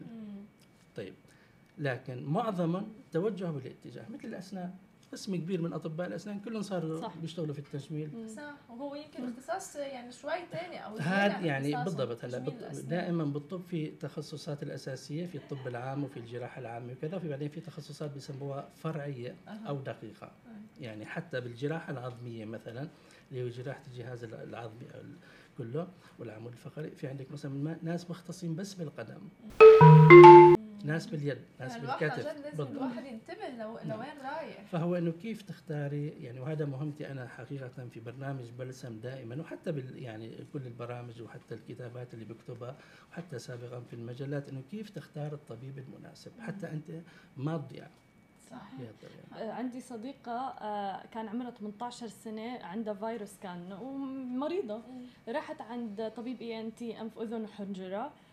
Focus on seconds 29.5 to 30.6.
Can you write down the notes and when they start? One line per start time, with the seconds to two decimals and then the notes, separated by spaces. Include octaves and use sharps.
29.60 A4
29.81 D#3
30.10 F4
30.24 A5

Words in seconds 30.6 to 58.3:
ناس باليد ناس عن بالكتف. لازم بالضبط. الواحد ينتبه لو لوين رايح. فهو إنه كيف تختاري؟ يعني وهذا مهمتي أنا حقيقة في برنامج بلسم دائما وحتى بال يعني كل البرامج وحتى الكتابات اللي بكتبها وحتى سابقا في المجلات إنه كيف تختار الطبيب المناسب؟ حتى أنت ما تضيع صح بهالطريقه آه، عندي صديقة آه، كان عمرها 18 سنة عندها فيروس كان ومريضة. راحت عند طبيب إي إن تي أنف اذن وحنجرة.